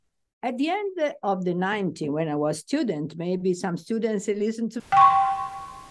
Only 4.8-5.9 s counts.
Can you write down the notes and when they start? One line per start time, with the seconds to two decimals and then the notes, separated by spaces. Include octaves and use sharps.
4.92 G5
4.97 C#6
5.01 C6